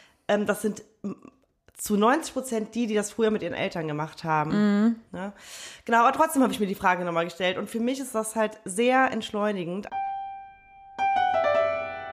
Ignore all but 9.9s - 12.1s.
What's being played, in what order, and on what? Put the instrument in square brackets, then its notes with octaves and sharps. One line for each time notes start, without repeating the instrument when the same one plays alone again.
[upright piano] G5
G5
F#5
E5
D5
E5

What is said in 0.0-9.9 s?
ähm, das sind zu 90 Prozent die, die das früher mit ihren Eltern gemacht haben. Ja? Genau, aber trotzdem habe ich mir die Frage nochmal gestellt. Und für mich ist das halt sehr entschleunigend.